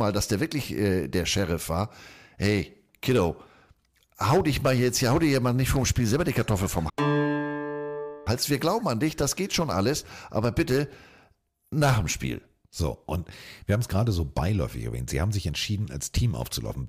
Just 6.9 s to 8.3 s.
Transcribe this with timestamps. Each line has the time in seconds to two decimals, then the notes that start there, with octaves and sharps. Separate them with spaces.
6.98 D3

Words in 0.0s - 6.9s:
mal, dass der wirklich äh, der Sheriff war. Hey, Kiddo, hau dich mal jetzt hier, hau dir mal nicht vom Spiel selber die Kartoffel vom